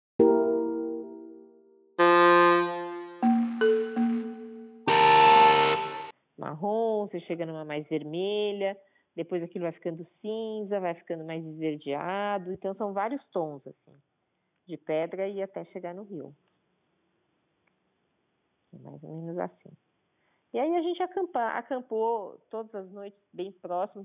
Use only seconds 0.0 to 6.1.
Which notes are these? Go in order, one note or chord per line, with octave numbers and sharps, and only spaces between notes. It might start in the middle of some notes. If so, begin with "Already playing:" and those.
A#3 E4 G4 A#4
F3
A#3
A4
A#3
G4 A#4 A5